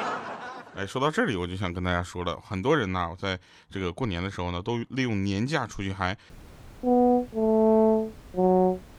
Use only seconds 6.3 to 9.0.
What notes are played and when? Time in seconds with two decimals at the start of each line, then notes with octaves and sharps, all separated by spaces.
6.84 B3
7.35 A3
8.36 F#3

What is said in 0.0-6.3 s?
哎，说到这里，我就想跟大家说了，很多人呢，在这个过年的时候呢，都利用年假出去嗨。